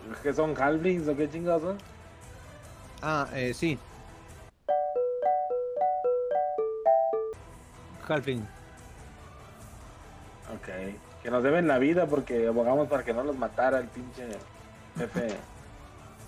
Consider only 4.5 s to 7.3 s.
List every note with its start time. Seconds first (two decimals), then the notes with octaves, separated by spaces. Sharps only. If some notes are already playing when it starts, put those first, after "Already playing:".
4.69 D5 F#5
4.96 B4
5.22 D5 F#5
5.50 B4
5.77 D5 F#5
6.04 B4
6.31 D5 F#5
6.58 A4
6.86 E5 G5
7.13 A4